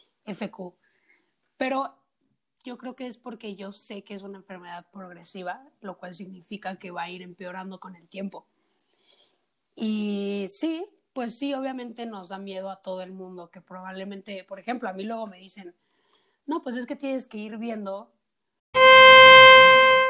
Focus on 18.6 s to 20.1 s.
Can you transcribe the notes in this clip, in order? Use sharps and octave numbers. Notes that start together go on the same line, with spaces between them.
C5